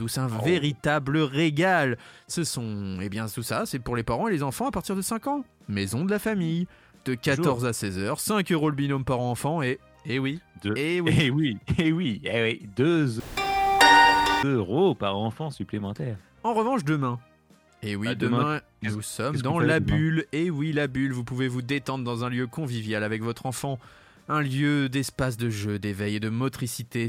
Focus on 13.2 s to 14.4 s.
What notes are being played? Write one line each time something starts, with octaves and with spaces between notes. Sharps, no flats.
G4
D4 A#5
G4